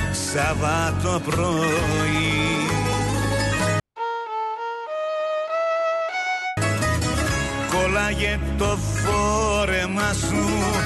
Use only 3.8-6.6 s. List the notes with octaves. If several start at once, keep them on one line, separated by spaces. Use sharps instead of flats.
A#4
A4
A#4
D#5
E5
F#5